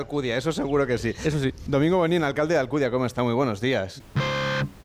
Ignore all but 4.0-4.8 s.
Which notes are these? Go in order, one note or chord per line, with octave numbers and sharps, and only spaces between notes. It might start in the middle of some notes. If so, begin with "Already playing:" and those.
C#2 C5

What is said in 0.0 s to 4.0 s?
Alcudia, eso seguro que sí. Eso sí. Domingo Bonín, alcalde de Alcudia, ¿cómo está? Muy buenos días.